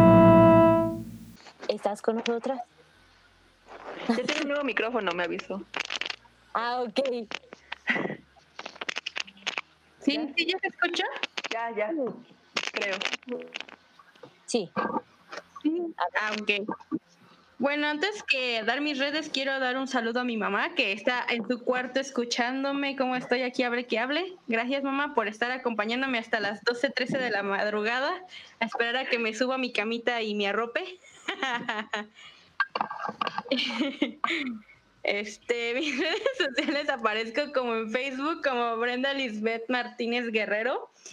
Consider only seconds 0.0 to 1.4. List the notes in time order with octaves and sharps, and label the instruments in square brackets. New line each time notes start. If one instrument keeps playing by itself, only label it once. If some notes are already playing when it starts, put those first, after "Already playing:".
Already playing: [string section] A#1 A2 F#3 [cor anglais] E4